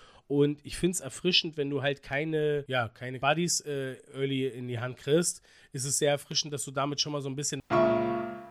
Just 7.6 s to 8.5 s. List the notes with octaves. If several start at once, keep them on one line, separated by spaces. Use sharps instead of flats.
C#2 A#2 C#3 E5 C#6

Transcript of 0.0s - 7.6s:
Und ich finde es erfrischend, wenn du halt keine, ja, keine Buddies äh, early in die Hand kriegst, ist es sehr erfrischend, dass du damit schon mal so ein bisschen